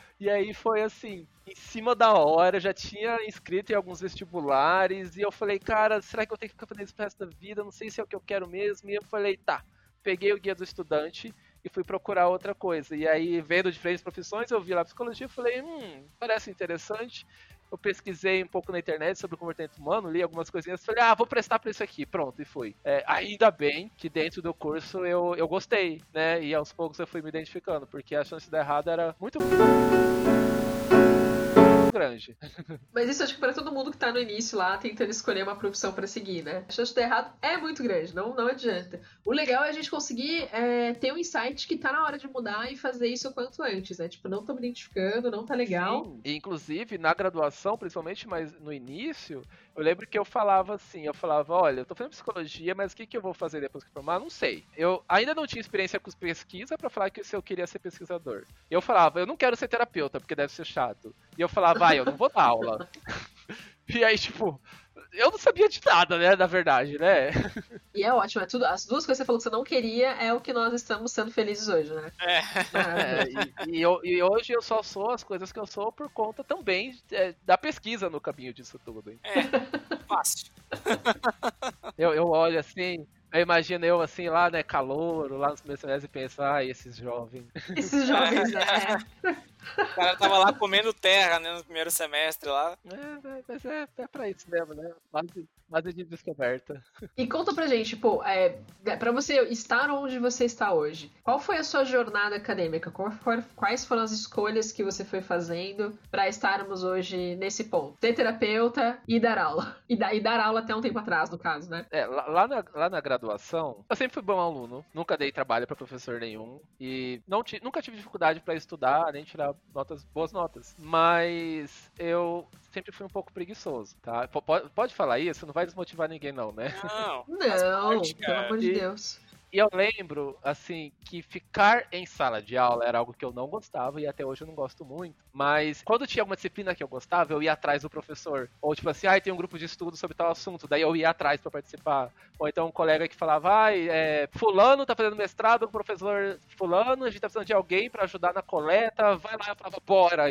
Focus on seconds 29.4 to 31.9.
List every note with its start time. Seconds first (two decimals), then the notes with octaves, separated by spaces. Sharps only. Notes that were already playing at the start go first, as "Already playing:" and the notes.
Already playing: B2 A3 C#4 F#4
29.51 F#4
29.59 B2 A3 C#4 A4
29.92 F#4
30.25 B2 A3 C#4
30.91 B2 A3 C#4 F#4
31.56 F#2 C#3 A3 C#4 A4